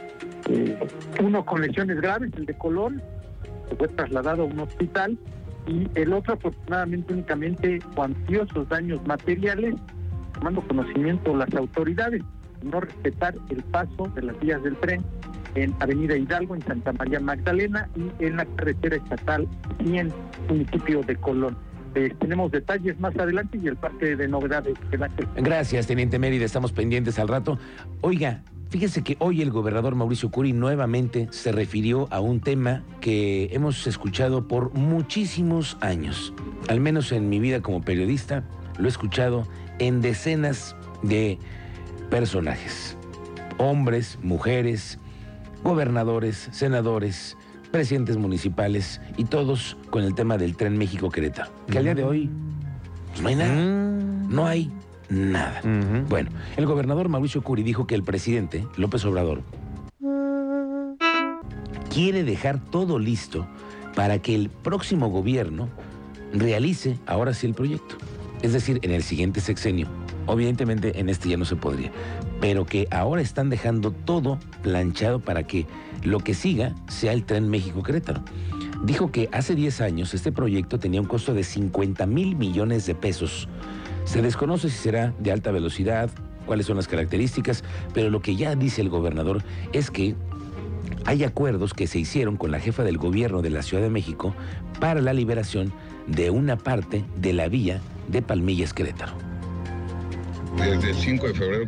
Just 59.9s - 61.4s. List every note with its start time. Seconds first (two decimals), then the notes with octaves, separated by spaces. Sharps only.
60.01 C#4
61.01 E4
61.17 C#4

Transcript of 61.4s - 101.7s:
quiere dejar todo listo para que el próximo gobierno realice ahora sí el proyecto. Es decir, en el siguiente sexenio. Obviamente en este ya no se podría. Pero que ahora están dejando todo planchado para que lo que siga sea el tren México-Querétaro dijo que hace 10 años este proyecto tenía un costo de 50 mil millones de pesos. Se desconoce si será de alta velocidad, cuáles son las características, pero lo que ya dice el gobernador es que hay acuerdos que se hicieron con la jefa del gobierno de la Ciudad de México para la liberación de una parte de la vía de Palmillas Querétaro. Desde el 5 de febrero